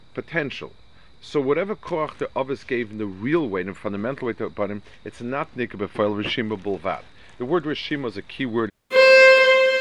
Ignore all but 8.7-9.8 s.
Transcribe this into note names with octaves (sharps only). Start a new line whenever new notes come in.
C5
C5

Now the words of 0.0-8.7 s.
potential. So whatever koach the others gave in the real way, in the fundamental way to about him, it's not nikah b'foil rishima bulvat. The word rishima is a key word.